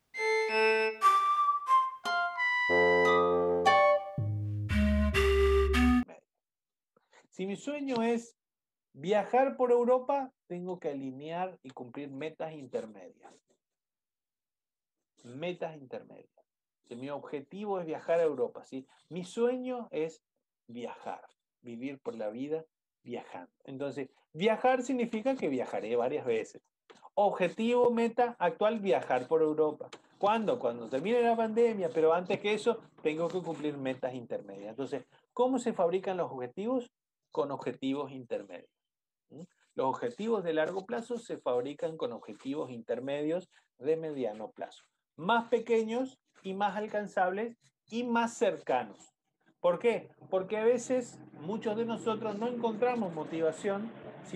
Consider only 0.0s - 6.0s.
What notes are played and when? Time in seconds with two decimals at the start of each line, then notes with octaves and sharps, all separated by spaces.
0.16 A4 C7
0.51 A3 E7
1.03 D6
1.68 C6
2.05 F5 C6
2.38 B5
2.69 F2
3.05 D6 D#6
3.66 D5 G5 C#6
4.18 G#2
4.70 D2 G#3
5.14 C#2 G4
5.74 B3